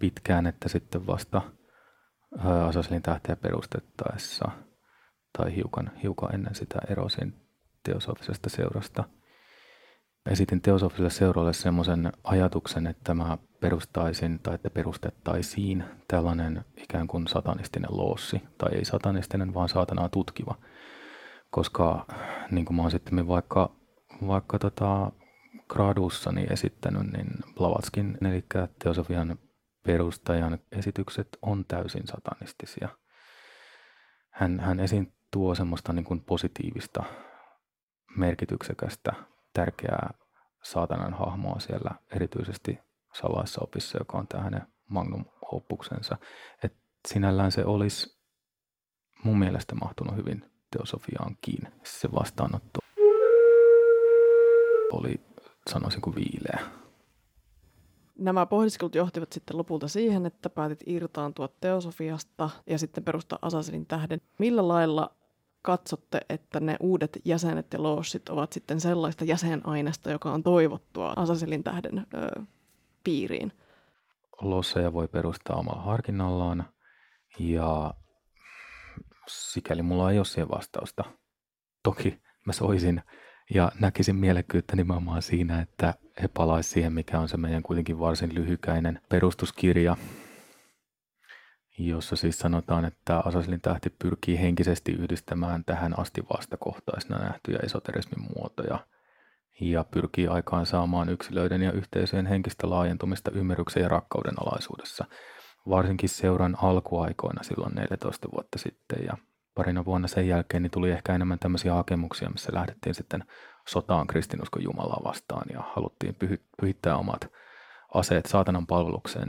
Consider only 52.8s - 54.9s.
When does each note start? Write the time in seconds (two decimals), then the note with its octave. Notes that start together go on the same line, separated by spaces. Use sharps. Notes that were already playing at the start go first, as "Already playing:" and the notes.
52.98 G#4
53.09 A4
53.20 C5
53.24 A#4
54.02 A#4
54.72 A4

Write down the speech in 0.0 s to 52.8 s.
pitkään, että sitten vasta Asaselin tähteä perustettaessa tai hiukan, hiukan ennen sitä erosin Teosofisesta seurasta. Esitin teosofiselle seuralle semmoisen ajatuksen, että mä perustaisin tai että perustettaisiin tällainen ikään kuin satanistinen loossi, tai ei satanistinen, vaan saatanaa tutkiva. Koska niin kuin mä oon sitten vaikka, vaikka tota graduussani esittänyt, niin Blavatskin, eli teosofian perustajan esitykset on täysin satanistisia. Hän, hän esiin tuo semmoista niin kuin positiivista, merkityksekästä, tärkeää saatanan hahmoa siellä, erityisesti salaissa opissa, joka on tämä hänen magnum opuksensa. Et sinällään se olisi mun mielestä mahtunut hyvin teosofiaankin. Se vastaanotto